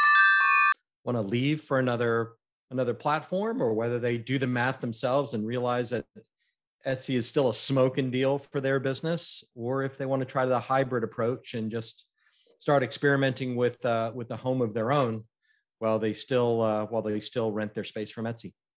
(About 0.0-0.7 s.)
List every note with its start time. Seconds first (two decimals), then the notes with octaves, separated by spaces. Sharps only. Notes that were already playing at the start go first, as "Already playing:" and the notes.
Already playing: D6 A6
0.15 G6
0.40 C#6